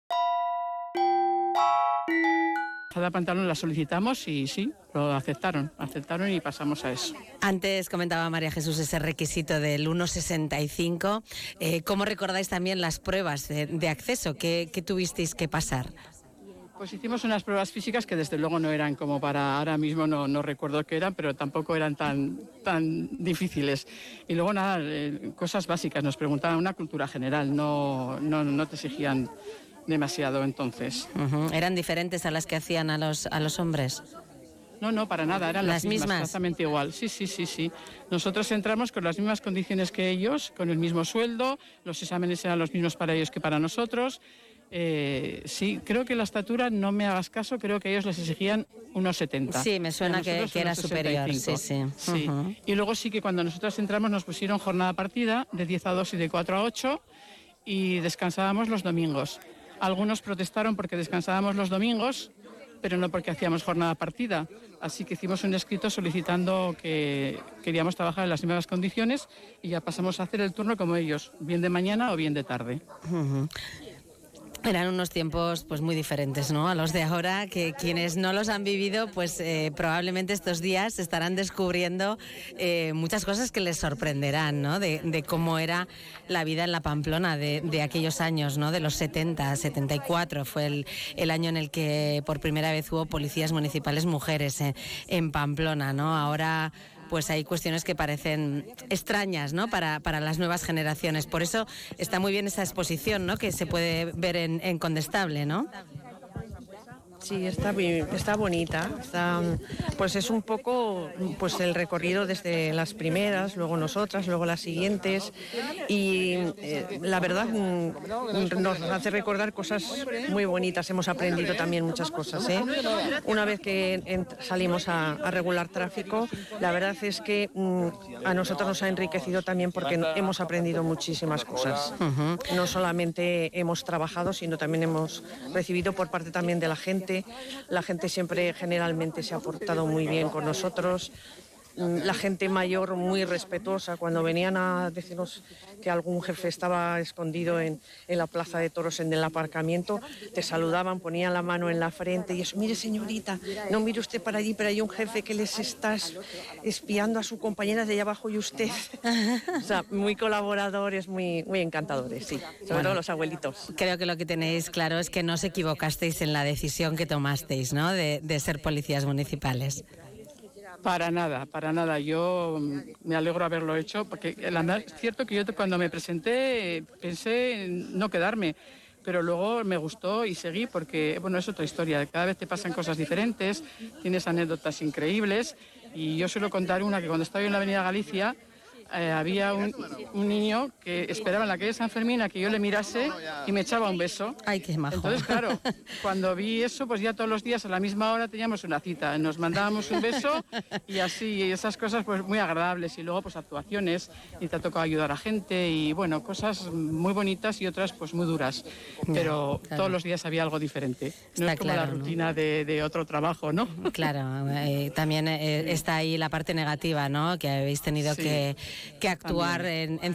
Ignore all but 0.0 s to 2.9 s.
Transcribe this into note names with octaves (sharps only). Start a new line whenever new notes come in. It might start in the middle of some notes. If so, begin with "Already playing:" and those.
F5 B5
F4 G5
F5 G#5 B5 C#6 E6
E4 B6
G#5
F#6